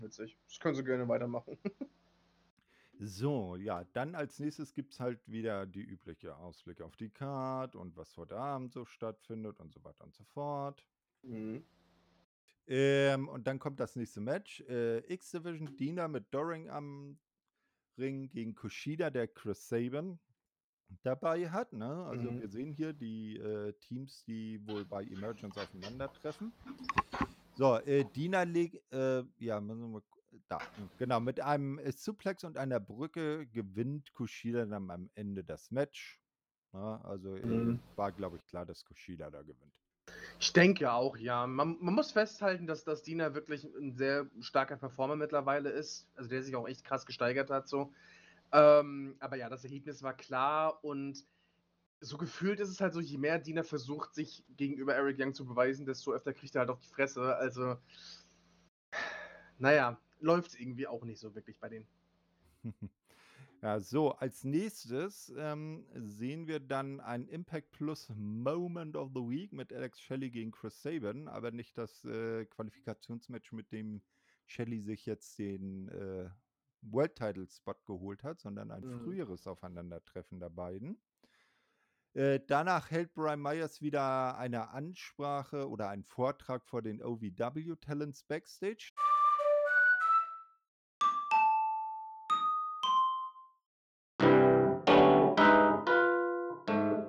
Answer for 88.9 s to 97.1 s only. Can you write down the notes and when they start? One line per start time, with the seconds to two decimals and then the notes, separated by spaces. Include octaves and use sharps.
88.98 D6
89.39 D5
89.66 F#6
90.01 E6
91.01 D6
91.31 A5
92.30 D#6
92.83 C6
94.20 C2 G2 C3 E3 G3
94.87 D3 F#3 G3 A3 B3 C#4
95.37 G2 G#3 D#4 B4 E5
95.87 F4 B4
96.68 G#2 A3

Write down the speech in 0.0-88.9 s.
witzig. Das können sie gerne weitermachen. So, ja, dann als nächstes gibt es halt wieder die übliche Ausblick auf die Card und was heute Abend so stattfindet und so weiter und so fort. Mhm. Ähm, und dann kommt das nächste Match. Äh, X-Division Dina mit Doring am Ring gegen Kushida, der Chris Saban dabei hat. Ne? Also Mhm. wir sehen hier die äh, Teams, die wohl bei Emergence aufeinandertreffen. So, äh, Dina legt, äh, ja, müssen wir da, genau, mit einem äh, Suplex und einer Brücke gewinnt Kushida dann am Ende das Match. Na, also äh, Mhm. war, glaube ich, klar, dass Kushida da gewinnt. Ich denke auch, ja. Man, man muss festhalten, dass, dass Dina wirklich ein sehr starker Performer mittlerweile ist. Also der sich auch echt krass gesteigert hat. So. Ähm, aber ja, das Ergebnis war klar und so gefühlt ist es halt so, je mehr Dina versucht, sich gegenüber Eric Young zu beweisen, desto öfter kriegt er halt auf die Fresse. Also, naja, läuft irgendwie auch nicht so wirklich bei denen. Ja, so, als nächstes ähm, sehen wir dann ein Impact Plus Moment of the Week mit Alex Shelley gegen Chris Sabin, aber nicht das äh, Qualifikationsmatch, mit dem Shelley sich jetzt den äh, World Title Spot geholt hat, sondern ein Mhm. früheres Aufeinandertreffen der beiden. Äh, danach hält Brian Myers wieder eine Ansprache oder einen Vortrag vor den OVW Talents Backstage.